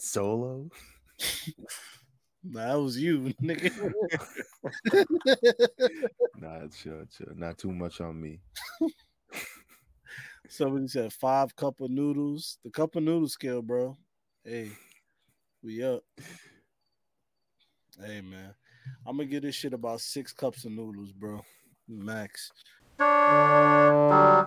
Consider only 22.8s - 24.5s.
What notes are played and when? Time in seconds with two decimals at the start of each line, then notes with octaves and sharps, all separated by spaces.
23.00 D4 C#5
23.29 D3
24.10 F#3 G3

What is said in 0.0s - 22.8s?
solo? Nah, that was you, nigga. Nah, chill, chill. Not too much on me. Somebody said five cup of noodles. The cup of noodle scale, bro. Hey, we up. Hey man, I'm gonna give this shit about six cups of noodles, bro. Max.